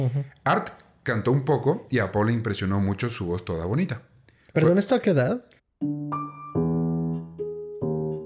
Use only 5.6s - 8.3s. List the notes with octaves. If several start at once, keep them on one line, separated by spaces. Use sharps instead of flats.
D3
D6
E2
G#4
D#2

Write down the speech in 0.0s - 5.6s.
Art cantó un poco y a Paul le impresionó mucho su voz toda bonita. Perdón, ¿esto a qué edad?